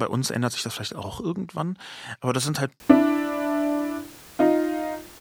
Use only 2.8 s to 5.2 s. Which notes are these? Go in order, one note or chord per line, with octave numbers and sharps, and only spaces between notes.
D4 E4
D#4 F4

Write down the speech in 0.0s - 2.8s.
bei uns ändert sich das vielleicht auch irgendwann. Aber das sind halt